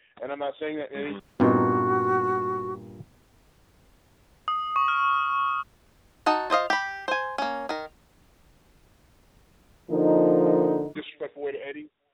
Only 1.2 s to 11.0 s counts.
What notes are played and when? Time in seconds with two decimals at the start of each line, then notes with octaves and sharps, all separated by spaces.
1.40 G2 A#2 B3 C4 D#4 F#4
4.48 D#6
4.76 C#6
4.88 F6
6.26 D#4 F#4 A5
6.50 F4 C5 D#5 F5
6.70 G4 B5
7.08 C5 G#5
7.38 A#3 C#4
7.69 D#3 A#4
9.91 D3 F3 A#3 D#4